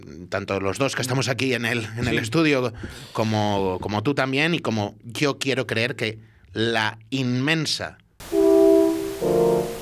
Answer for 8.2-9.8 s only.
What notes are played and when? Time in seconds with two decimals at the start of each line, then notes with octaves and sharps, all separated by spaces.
8.33 E4 G4
9.21 D2 F3 A#4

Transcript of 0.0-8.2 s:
tanto los dos que estamos aquí en el, en el estudio como, como tú también, y como yo quiero creer que la inmensa